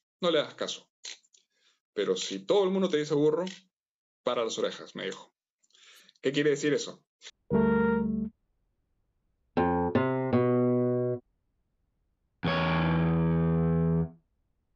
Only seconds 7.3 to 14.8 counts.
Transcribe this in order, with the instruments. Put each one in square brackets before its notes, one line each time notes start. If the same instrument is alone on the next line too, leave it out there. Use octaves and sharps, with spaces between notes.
[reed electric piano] D2 G3 A3 [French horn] A#4
[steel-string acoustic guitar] F2
C3
B2
[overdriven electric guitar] E2 C#5